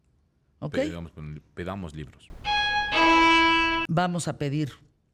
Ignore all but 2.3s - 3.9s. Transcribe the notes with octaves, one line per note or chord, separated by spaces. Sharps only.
G#5
E4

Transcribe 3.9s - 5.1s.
Vamos a pedir